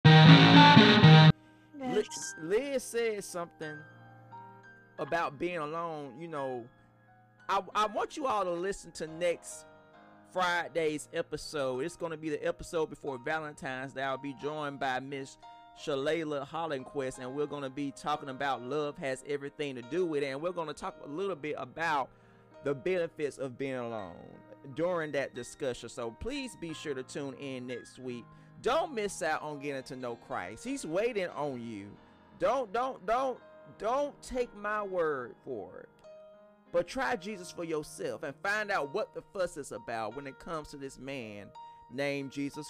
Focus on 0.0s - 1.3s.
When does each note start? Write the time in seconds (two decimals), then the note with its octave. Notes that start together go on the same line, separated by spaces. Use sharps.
0.05 D#3
0.26 E3 C#4
0.54 C#4 A5
0.78 A3 G#4
1.03 D#3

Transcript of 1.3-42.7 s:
Yes. Liz said something about being alone. You know, I, I want you all to listen to next Friday's episode. It's going to be the episode before Valentine's Day. I'll be joined by Miss Shalala Hollandquist, and we're going to be talking about love has everything to do with it. And we're going to talk a little bit about the benefits of being alone during that discussion. So please be sure to tune in next week. Don't miss out on getting to know Christ. He's waiting on you. Don't, don't, don't, don't take my word for it. But try Jesus for yourself and find out what the fuss is about when it comes to this man named Jesus